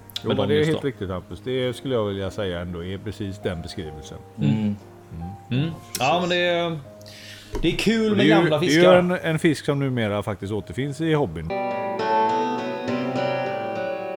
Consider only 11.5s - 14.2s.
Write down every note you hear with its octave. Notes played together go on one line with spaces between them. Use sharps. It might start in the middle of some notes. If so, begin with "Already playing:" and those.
Already playing: B2 G3
A2
F#3 A3
C3 B3
F#3 B3
C3 G3
F#3 G3
A2
F#3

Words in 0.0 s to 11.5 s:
Jo, men det är helt då. riktigt Hampus. Det skulle jag vilja säga ändå är precis den beskrivelsen. Mm. Mm. Ja, men det är, det är kul Det med är ju, gamla det är ju fiskar. en, en fisk som numera faktiskt återfinns i hobbyn.